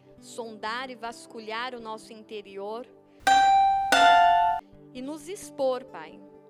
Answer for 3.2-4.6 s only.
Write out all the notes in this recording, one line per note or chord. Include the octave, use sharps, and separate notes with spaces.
G5
F5 F#5 A5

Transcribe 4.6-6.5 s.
e nos expor, Pai.